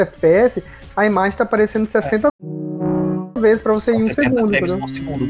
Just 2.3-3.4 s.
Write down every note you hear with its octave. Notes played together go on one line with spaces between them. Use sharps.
D#3 F#3
D#3 F#3